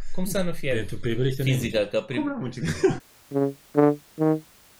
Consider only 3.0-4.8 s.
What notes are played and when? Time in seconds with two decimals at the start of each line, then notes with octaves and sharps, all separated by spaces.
3.33 C#3
3.76 D3
4.19 D#3